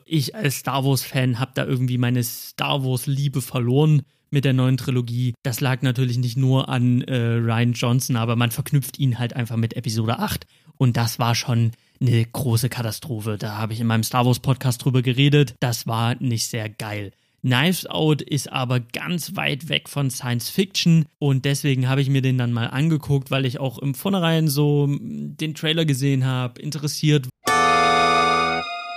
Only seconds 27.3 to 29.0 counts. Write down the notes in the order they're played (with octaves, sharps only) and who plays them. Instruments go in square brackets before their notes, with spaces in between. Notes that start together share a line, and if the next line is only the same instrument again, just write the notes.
[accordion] E2 F#5 [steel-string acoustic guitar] A4 [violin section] F5 D#6 [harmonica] D6